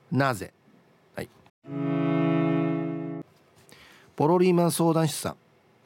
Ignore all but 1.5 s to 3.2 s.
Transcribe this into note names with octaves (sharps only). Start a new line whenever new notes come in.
C#3 E3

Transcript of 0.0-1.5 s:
なぜ？